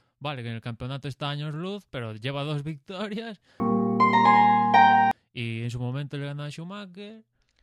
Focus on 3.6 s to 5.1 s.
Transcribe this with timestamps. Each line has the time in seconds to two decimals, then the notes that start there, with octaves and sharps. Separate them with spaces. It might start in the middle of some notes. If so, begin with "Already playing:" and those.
Already playing: A#2 G3 C4 C#6
4.00 C6
4.13 A#5
4.25 G#5 C6
4.74 G5 A#5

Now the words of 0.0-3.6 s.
vale, que en el campeonato está años luz, pero lleva dos victorias